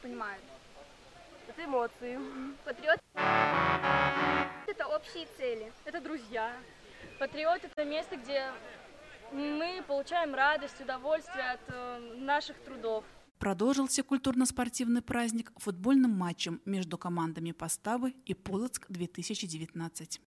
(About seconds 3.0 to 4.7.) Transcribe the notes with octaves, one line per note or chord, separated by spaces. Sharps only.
A2 D3 F#3 D4
E2 C#3 F#3
D2 C#3 F#3 C#4
E2 D3 F#3